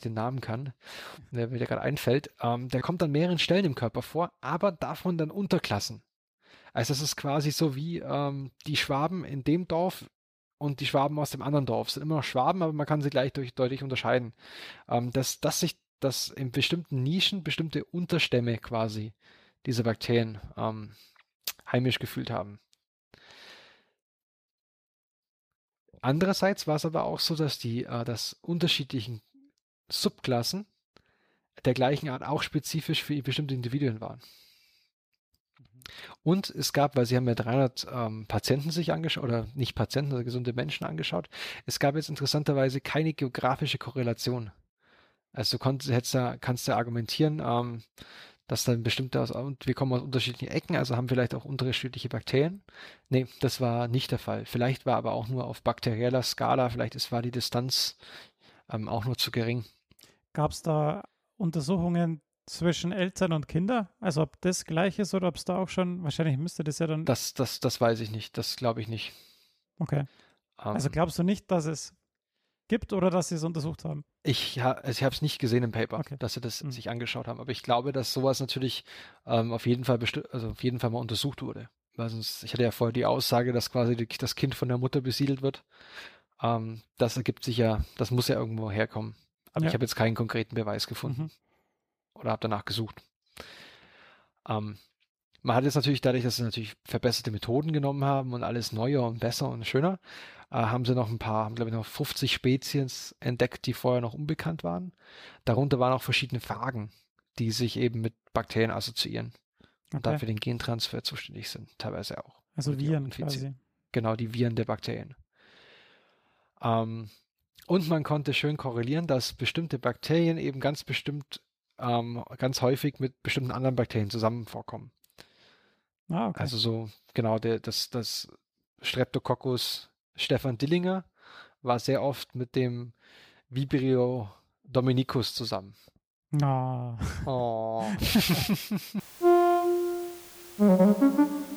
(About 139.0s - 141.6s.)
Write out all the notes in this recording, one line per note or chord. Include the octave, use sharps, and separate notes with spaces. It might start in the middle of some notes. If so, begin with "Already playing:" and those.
F4
G#3
F#3
F#3
G#3
C#4
D4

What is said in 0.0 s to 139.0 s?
den Namen kann, der mir gerade einfällt, ähm, der kommt an mehreren Stellen im Körper vor, aber davon dann Unterklassen. Also es ist quasi so wie ähm, die Schwaben in dem Dorf und die Schwaben aus dem anderen Dorf. Sind immer noch Schwaben, aber man kann sie gleich durch, deutlich unterscheiden. Ähm, dass, dass sich dass in bestimmten Nischen bestimmte Unterstämme quasi diese Bakterien ähm, heimisch gefühlt haben. Andererseits war es aber auch so, dass die, äh, dass unterschiedlichen Subklassen der gleichen Art auch spezifisch für bestimmte Individuen waren. Und es gab, weil sie haben ja 300 ähm, Patienten sich angeschaut, oder nicht Patienten, sondern gesunde Menschen angeschaut, es gab jetzt interessanterweise keine geografische Korrelation. Also du konntest, hättest da, kannst du argumentieren, ähm, dass dann bestimmte aus, und wir kommen aus unterschiedlichen Ecken, also haben vielleicht auch unterschiedliche Bakterien. Nee, das war nicht der Fall. Vielleicht war aber auch nur auf bakterieller Skala, vielleicht ist, war die Distanz ähm, auch nur zu gering. Gab es da Untersuchungen zwischen Eltern und Kinder? Also ob das gleich ist oder ob es da auch schon, wahrscheinlich müsste das ja dann. Das, das, das weiß ich nicht, das glaube ich nicht. Okay. Ähm, also glaubst du nicht, dass es gibt oder dass sie es untersucht haben? Ich, ja, also ich habe es nicht gesehen im Paper, okay. dass sie das mhm. sich angeschaut haben. Aber ich glaube, dass sowas natürlich ähm, auf jeden Fall also auf jeden Fall mal untersucht wurde. Weil sonst, ich hatte ja vorher die Aussage, dass quasi die, das Kind von der Mutter besiedelt wird. Ähm, das ergibt sich ja, das muss ja irgendwo herkommen. Aber ja. ich habe jetzt keinen konkreten Beweis gefunden. Mhm. Oder habe danach gesucht. Ähm, man hat jetzt natürlich dadurch, dass sie natürlich verbesserte Methoden genommen haben und alles neuer und besser und schöner, äh, haben sie noch ein paar, haben glaube ich noch 50 Spezies entdeckt, die vorher noch unbekannt waren. Darunter waren auch verschiedene Phagen, die sich eben mit Bakterien assoziieren und okay. dafür den Gentransfer zuständig sind, teilweise auch. Also Viren quasi. Genau, die Viren der Bakterien. Ähm, und man konnte schön korrelieren, dass bestimmte Bakterien eben ganz bestimmt, ähm, ganz häufig mit bestimmten anderen Bakterien zusammen vorkommen. Ah, okay. Also so, genau, der, das, das Streptococcus Stefan Dillinger war sehr oft mit dem Vibrio Dominicus zusammen. No. Oh.